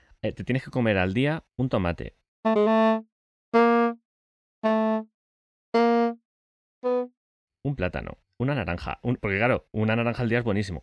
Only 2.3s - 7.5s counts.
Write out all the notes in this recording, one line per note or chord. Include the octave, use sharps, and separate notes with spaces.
A3
G#3
A3
A#3
A3
A#3
B3